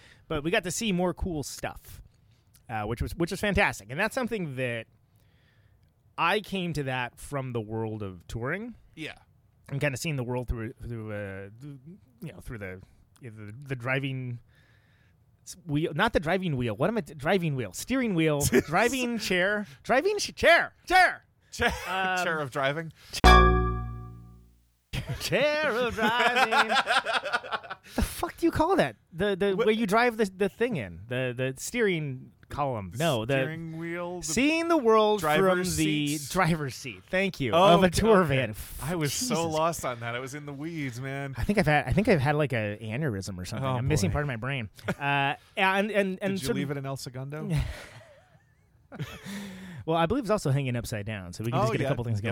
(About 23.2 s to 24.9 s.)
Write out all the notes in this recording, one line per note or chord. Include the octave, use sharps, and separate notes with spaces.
A#1 F#4 D6 G#6